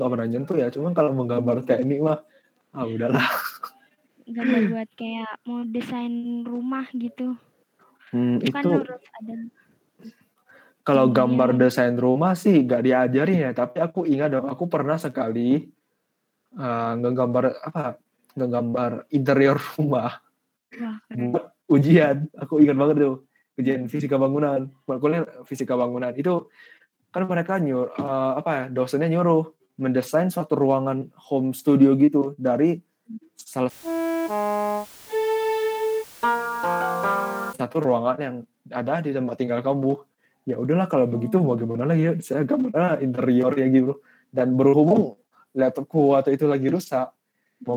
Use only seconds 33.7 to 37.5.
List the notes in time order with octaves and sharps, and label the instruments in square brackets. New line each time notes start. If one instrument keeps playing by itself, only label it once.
[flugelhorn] E4
G#3
[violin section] A4
[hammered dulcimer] A#3
F3
F#5
G3